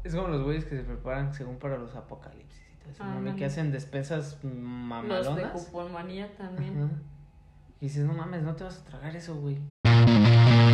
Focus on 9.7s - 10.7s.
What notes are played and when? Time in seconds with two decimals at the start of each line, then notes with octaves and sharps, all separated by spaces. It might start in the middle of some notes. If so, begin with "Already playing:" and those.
9.85 A#2
10.07 A#2
10.16 G#2
10.25 A#2
10.46 B2
10.50 A#2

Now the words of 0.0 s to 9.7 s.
Es como los güeyes que se preparan según para los apocalipsis y todo eso, Ah, que hacen despensas Los de mamalonas. cuponmanía también. Ajá. Y dices, no mames, no te vas a tragar eso, güey.